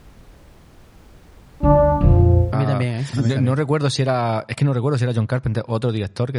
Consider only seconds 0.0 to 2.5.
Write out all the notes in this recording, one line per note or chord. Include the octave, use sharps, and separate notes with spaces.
G1 D2 D4
A#1 F2 F3